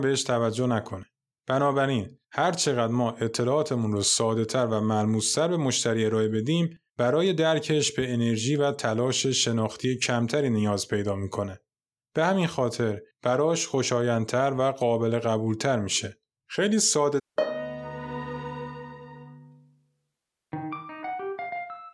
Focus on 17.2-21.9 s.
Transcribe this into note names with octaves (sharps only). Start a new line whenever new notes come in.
D2 B3 D#5 A#5
D#3
D6
D#4
F#5
G4
F5
F5
E6